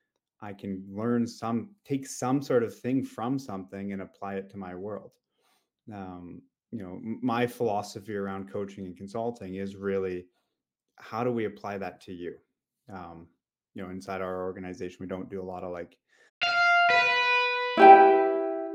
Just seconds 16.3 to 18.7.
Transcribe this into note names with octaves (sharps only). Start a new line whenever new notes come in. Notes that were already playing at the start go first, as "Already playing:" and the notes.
F5
B4
E4 G4 G5